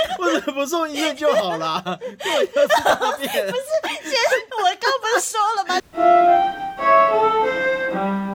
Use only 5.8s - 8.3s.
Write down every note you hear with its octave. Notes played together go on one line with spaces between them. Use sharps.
F4 E5
G5
C#5 E5
A4
C5
G3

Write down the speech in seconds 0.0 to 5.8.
为什么不送医院就好了？不是，不是，先我刚不是说了吗？